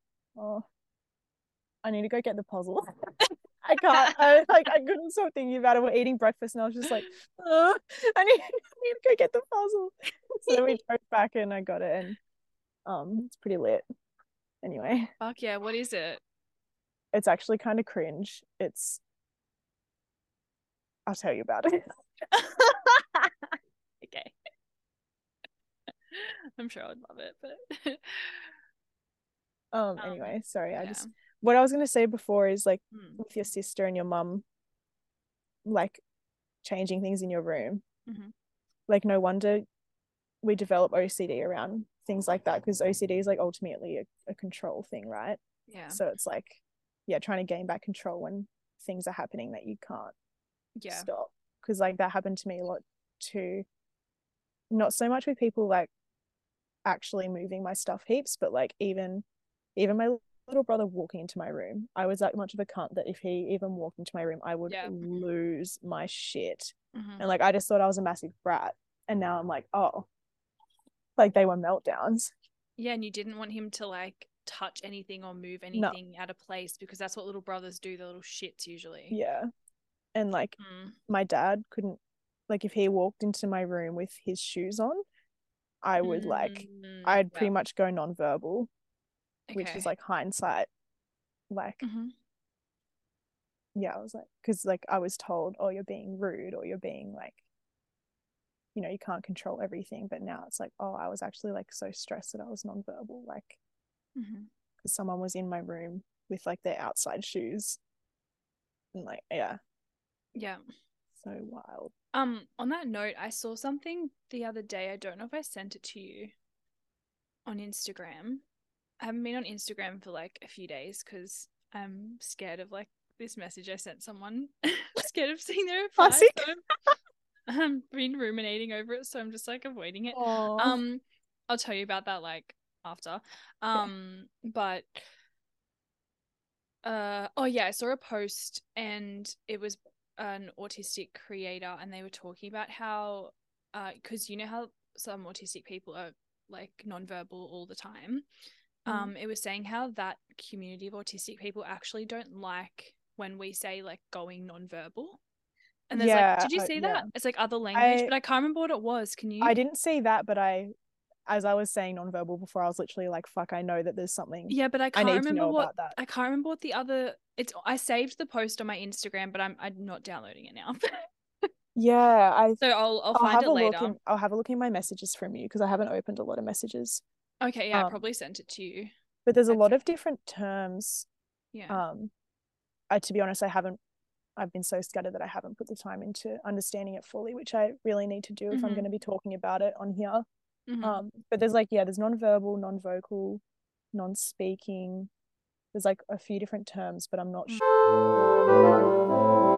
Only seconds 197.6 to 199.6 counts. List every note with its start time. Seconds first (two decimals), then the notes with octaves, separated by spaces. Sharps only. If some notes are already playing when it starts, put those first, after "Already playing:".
Already playing: A4 C5
197.85 A2
198.16 G3
198.37 C5
198.47 A2 G4 B4
198.62 F4 A4
198.78 G3
199.08 A2 C4 E4
199.40 G3